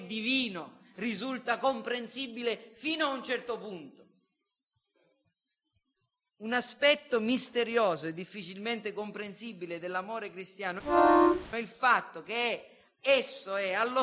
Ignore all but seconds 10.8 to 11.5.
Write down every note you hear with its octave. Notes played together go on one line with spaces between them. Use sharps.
D4 D#4 F4 F#4